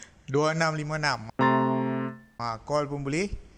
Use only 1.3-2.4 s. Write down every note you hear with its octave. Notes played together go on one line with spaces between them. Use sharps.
C3 A3 A#5 C6 A6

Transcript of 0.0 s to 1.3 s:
2656.